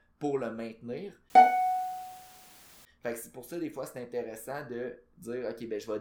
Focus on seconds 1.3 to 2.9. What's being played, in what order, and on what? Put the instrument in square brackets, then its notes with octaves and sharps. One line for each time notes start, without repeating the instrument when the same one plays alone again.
[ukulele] F#5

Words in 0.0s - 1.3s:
pour le maintenir.